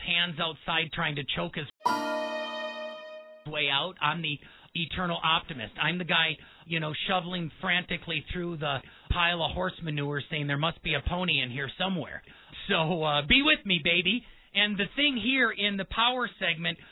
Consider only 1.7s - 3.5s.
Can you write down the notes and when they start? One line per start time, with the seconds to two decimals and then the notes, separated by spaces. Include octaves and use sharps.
1.86 A#3 D4 E4 D#5 B5 F6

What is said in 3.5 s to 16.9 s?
way out. I'm the eternal optimist. I'm the guy, you know, shoveling frantically through the pile of horse manure saying there must be a pony in here somewhere. So uh, be with me, baby. And the thing here in the power segment